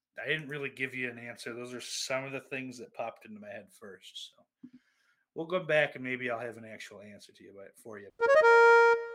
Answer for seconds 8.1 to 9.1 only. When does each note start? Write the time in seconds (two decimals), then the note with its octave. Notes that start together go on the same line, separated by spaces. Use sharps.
8.21 A#4
8.28 C#5
8.35 D#5
8.42 A#4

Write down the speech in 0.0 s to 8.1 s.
I didn't really give you an answer. Those are some of the things that popped into my head first. So We'll go back and maybe I'll have an actual answer to you by, for you